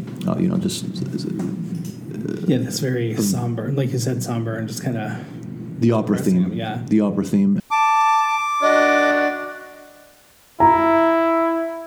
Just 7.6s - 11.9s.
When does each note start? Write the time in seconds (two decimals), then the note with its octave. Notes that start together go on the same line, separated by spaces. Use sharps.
7.71 A5 D6
8.62 D4 F#4 D#5
10.60 E4 A#5